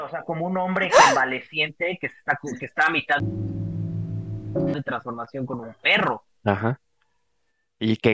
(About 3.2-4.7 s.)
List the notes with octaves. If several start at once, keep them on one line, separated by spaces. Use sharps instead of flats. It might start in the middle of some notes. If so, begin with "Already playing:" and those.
Already playing: A1 G#2 F#3 C#4 E4
D#3 F#3 C#4 E4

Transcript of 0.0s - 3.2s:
o sea, como un hombre convaleciente que está, que está a mitad